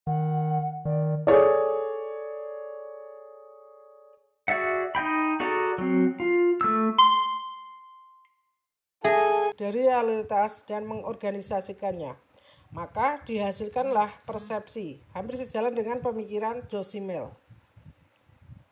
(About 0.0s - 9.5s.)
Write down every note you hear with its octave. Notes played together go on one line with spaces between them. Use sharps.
D#3 F#5
D#3 D5
G#4 A4 C#5 D5
F#4 G#4 D5 E5 F#5
D#4 D#5 G5 B5
F#4 G#4 A4 D5 A#5
F#3 C4
F4
A3 E6
C6
G#4 A4 E5 G#5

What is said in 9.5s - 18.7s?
dari realitas dan mengorganisasikannya. Maka dihasilkanlah persepsi, hampir sejalan dengan pemikiran Josimel